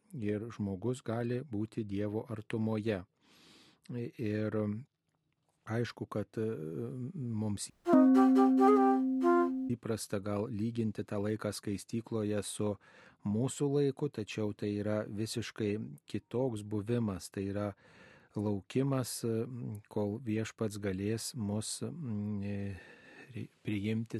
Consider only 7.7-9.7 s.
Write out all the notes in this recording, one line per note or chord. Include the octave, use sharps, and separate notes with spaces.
F4
C4 D#4
G4
G4
G4
G#4
G4
F4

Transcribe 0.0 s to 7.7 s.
ir žmogus gali būti Dievo artumoje. Ir Aišku, kad e, mums